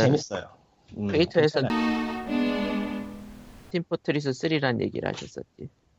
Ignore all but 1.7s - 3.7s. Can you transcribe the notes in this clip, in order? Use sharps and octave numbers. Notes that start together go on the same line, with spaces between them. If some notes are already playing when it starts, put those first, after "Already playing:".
Already playing: A#3 D#4 F#4 A4
G#3 B3 D4